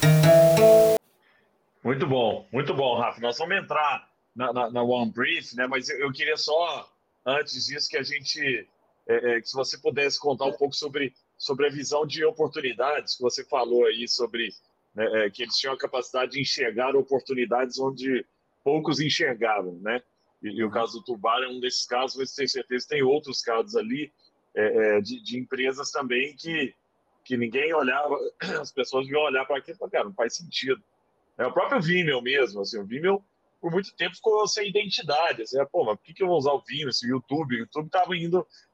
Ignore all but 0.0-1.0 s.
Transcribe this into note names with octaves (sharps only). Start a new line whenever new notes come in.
D#3
E3
A3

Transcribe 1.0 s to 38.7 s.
Muito bom, muito bom, Rafa. Nós vamos entrar na, na, na One Brief, né? Mas eu, eu, queria só, antes disso, que a gente, é, é, que se você pudesse contar um pouco sobre, sobre a visão de oportunidades que você falou aí sobre né, é, que eles tinham a capacidade de enxergar oportunidades onde poucos enxergavam, né? E, e o uhum. caso do Tubar é um desses casos, mas tenho certeza que tem outros casos ali é, é, de, de, empresas também que, que ninguém olhava, as pessoas iam olhar para aquilo e cara, não faz sentido. É, o próprio Vimeo mesmo, assim, o Vimeo por muito tempo ficou sem identidade, assim, pô, mas por que, que eu vou usar o Vimeo, esse YouTube? O YouTube estava indo